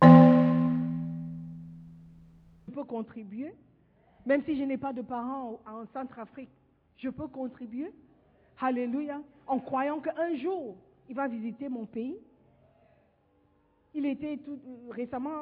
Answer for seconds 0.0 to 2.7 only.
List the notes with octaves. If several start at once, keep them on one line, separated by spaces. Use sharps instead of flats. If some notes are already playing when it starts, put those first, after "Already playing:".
E3 B3 D5